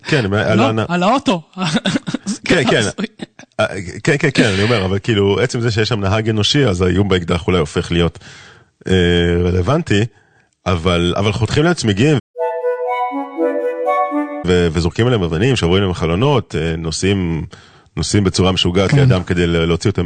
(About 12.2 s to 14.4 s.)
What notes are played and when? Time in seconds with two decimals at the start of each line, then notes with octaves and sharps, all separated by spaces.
12.38 B4 E5 A5
12.62 B4
12.87 F#5 B5
13.12 C#4
13.37 E4 B4 D5
13.60 B4
13.86 D5 F#5 C#6
14.10 D4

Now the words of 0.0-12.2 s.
כן, על, לא, הנ... על האוטו. כן, כן, כן, כן, כן, אני אומר, אבל כאילו, עצם זה שיש שם נהג אנושי, אז האיום באקדח אולי הופך להיות אה, רלוונטי, אבל, אבל חותכים להם צמיגים